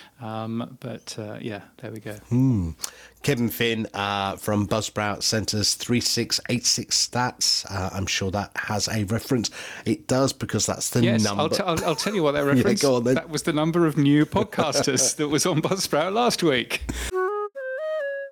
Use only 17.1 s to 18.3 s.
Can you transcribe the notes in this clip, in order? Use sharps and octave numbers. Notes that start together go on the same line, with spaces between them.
F#4
G#4
C#5
C5
D#5
C#5